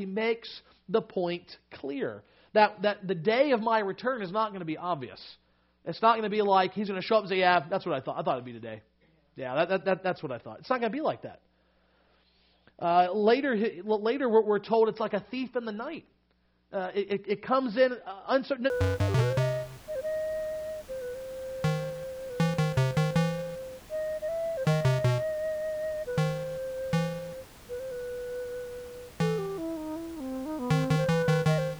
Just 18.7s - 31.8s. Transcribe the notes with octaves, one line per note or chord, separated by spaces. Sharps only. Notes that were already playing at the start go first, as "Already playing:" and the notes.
Already playing: B4
F#2
G2 D#5
G4
C3 A4
B2 B4
C5
C3 D#5
D#5
C5
D#5
C5
B4
C5
D#3
B4
E3 C5
D#3
C3
D#3
E3
D#5
D#5
E5
C5
D#3 D#5
C3
B2
B4
D#3 C5
E3
B4
C5
B4
E3 A4
G4
E4
D#4
E4
D#4
C4
D#4
B3
D#3 C4
D#3
C5
E3 B4
D#3
D#3 D#5
C5